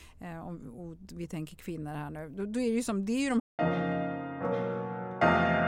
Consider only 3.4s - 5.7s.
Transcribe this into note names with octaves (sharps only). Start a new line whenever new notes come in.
F2 C#3 F3 A#3 D#4 D#5 F5
B2 F#3 A#3
E2 C3 F3 A3 D#5 F5